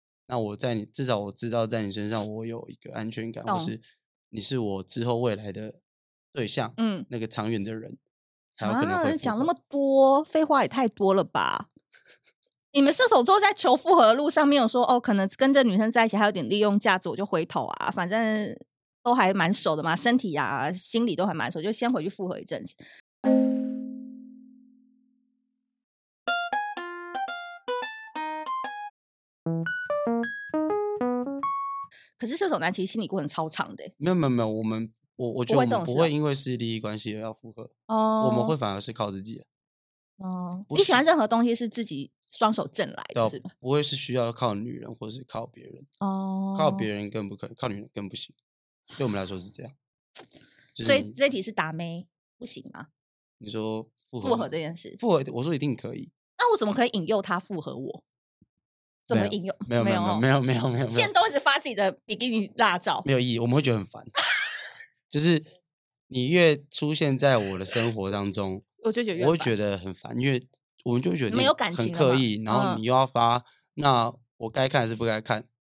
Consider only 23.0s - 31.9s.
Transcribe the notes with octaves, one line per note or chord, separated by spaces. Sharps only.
A3 C4 C5 D#5
F5
G#5
F4
G5
F5
B4
A5
D#4
C6
G#5
E3
F#6
D5
A#3
G#6
D#4
G#4
B3
C#4
C#6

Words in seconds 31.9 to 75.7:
可是射手男其实心理过程超长的，没有没有没有，我们我我觉得我们不会因为是利益关系而要复合，哦，我们会反而是靠自己。哦，你喜欢任何东西是自己。双手挣来的是吧？不会是需要靠女人，或是靠别人哦。靠别人更不可能，靠女人更不行。对我们来说是这样。就是、所以这题是打妹不行吗？你说复合，复合这件事，复合我说一定可以。那我怎么可以引诱他复合我？怎么引诱？没有没有没有没有没有没有。现在都一直发自己的比基尼辣照，没有意义。我们会觉得很烦。就是你越出现在我的生活当中， 我就觉得我会觉得很烦，因为。我们就觉得没有感情，很刻意，然后你又要发，嗯、那我该看还是不该看